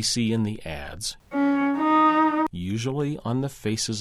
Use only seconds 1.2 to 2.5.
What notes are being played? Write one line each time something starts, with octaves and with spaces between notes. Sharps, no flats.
C#4
D#4